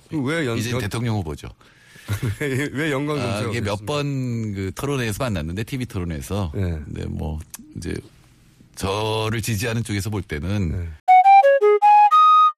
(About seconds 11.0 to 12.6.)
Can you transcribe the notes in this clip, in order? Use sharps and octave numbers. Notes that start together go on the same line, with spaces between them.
F#5
G5
C#5
G#4
G#5
D#6